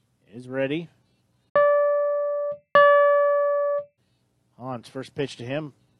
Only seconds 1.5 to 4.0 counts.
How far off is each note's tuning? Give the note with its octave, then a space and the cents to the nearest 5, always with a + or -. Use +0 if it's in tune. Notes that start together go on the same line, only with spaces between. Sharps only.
D5 -20
D5 -35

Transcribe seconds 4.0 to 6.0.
Hahn's, first pitch to him.